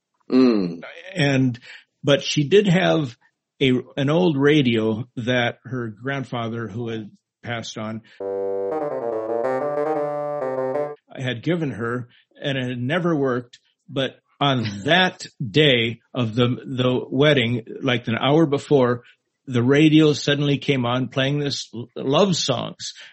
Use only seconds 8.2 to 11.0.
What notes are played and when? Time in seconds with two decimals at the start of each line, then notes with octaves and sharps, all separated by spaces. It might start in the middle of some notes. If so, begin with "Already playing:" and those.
Already playing: G2
8.71 D#3
8.81 D3
8.90 C3
9.01 A#2
9.11 A2
9.28 A#2
9.44 C3
9.60 D3
9.76 D3
9.85 D#3
9.95 D3
10.41 C3
10.57 C3
10.74 D3